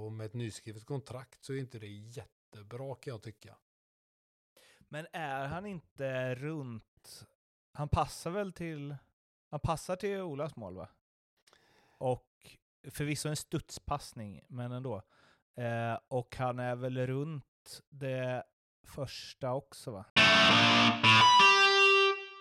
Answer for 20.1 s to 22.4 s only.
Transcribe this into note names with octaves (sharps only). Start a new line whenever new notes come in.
F#2 A3
A#3 D4
A2
B5
G4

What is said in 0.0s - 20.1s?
Och med ett nyskrivet kontrakt så är inte det jättebra kan jag tycka. Men är han inte runt... Han passar väl till... Han passar till Olas mål va? Och förvisso en studspassning, men ändå. Eh, och han är väl runt det första också va?